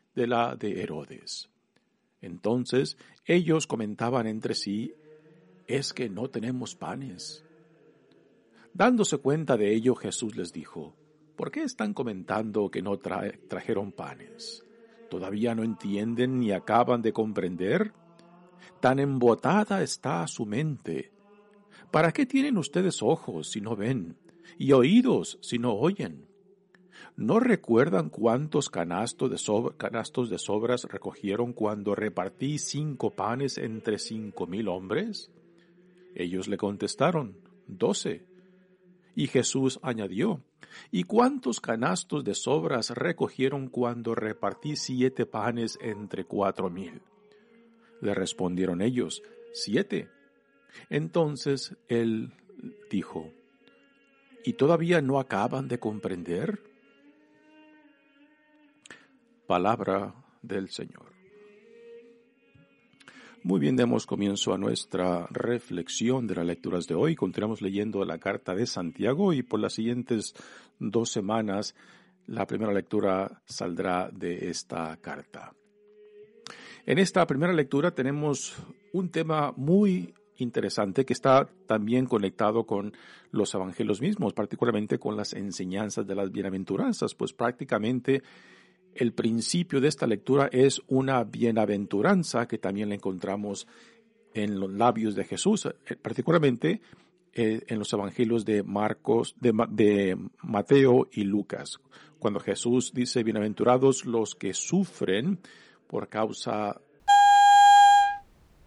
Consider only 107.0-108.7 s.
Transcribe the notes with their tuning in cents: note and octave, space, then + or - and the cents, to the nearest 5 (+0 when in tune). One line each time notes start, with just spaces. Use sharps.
G#5 -45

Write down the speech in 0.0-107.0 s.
de la de Herodes. Entonces ellos comentaban entre sí, es que no tenemos panes. Dándose cuenta de ello, Jesús les dijo, ¿por qué están comentando que no trajeron panes? ¿Todavía no entienden ni acaban de comprender? Tan embotada está su mente. ¿Para qué tienen ustedes ojos si no ven? y oídos si no oyen. ¿No recuerdan cuántos canastos de, sobras recogieron cuando repartí cinco panes entre cinco mil hombres? Ellos le contestaron, doce. Y Jesús añadió, ¿Y cuántos canastos de sobras recogieron cuando repartí siete panes entre cuatro mil? Le respondieron ellos, siete. Entonces él dijo, ¿y todavía no acaban de comprender? Palabra del Señor. Muy bien, demos comienzo a nuestra reflexión de las lecturas de hoy. Continuamos leyendo la carta de Santiago y por las siguientes dos semanas la primera lectura saldrá de esta carta. En esta primera lectura tenemos un tema muy interesante que está también conectado con los evangelios mismos, particularmente con las enseñanzas de las bienaventuranzas, pues prácticamente el principio de esta lectura es una bienaventuranza que también la encontramos en los labios de Jesús, eh, particularmente eh, en los evangelios de Marcos, de, Mateo y Lucas, cuando Jesús dice, bienaventurados los que sufren por causa